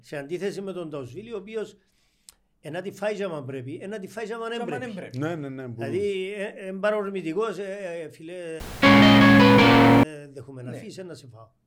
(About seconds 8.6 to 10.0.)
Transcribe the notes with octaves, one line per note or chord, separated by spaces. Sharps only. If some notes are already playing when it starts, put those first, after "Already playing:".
A#2 G#3 C#4 C#5
D#5
C#5
B4
A#2 A#3 C#4 A#4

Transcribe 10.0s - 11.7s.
δέχομαι να Ναι. αφήσει να σε φάω.